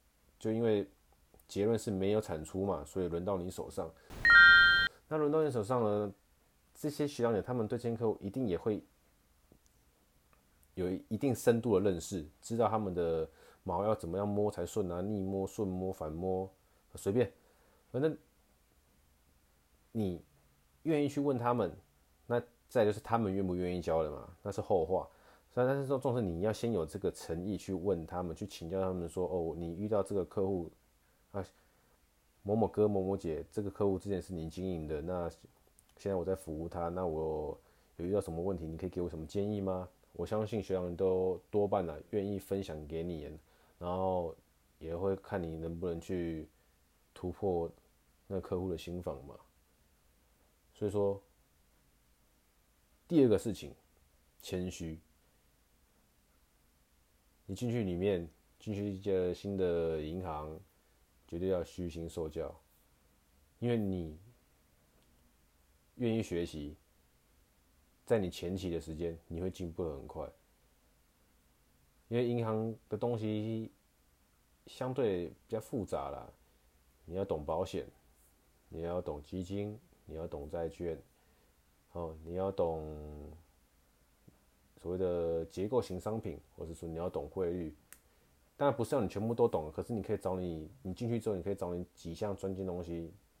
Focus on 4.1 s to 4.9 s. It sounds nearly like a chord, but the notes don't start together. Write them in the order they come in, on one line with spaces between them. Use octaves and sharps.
A#6 F6 G6